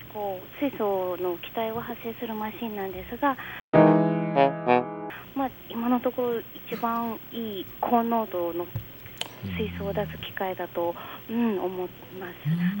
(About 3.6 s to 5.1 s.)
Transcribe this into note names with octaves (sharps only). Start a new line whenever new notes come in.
D#3 E3 G#3 D#4
C#3
B2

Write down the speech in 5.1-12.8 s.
まあ、今のところ一番いい高濃度の水素を出す機械だと、うん、思います。